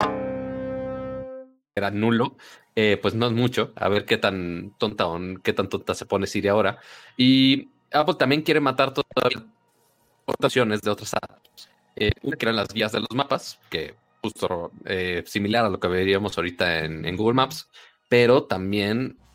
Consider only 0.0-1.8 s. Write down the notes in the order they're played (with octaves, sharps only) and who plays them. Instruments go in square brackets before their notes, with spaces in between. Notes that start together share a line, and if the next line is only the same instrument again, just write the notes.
[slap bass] C2 G2 A#2 [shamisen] D3 G#3 [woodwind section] C4 [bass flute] C5